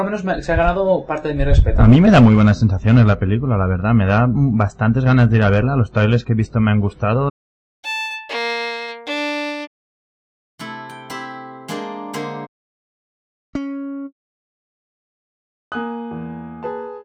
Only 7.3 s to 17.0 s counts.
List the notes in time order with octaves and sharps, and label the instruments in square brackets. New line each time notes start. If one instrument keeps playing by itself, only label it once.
[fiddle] A5
A#3
D4
[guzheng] C3 A3 E4
G5
C4 E4 G4 E5
G#3 A#3 D4 G#4 D5 G5
D3 G#3 A#3 G#4 C5
[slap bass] C#4
[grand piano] A#3 G#5 F#6 [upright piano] D#6
[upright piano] E2
G#4 B4 A5